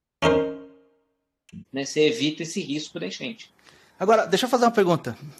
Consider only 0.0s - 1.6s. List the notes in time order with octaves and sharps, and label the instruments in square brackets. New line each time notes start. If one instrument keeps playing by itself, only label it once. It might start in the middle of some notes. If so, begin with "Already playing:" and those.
[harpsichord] C#4 D#4 A#4 C5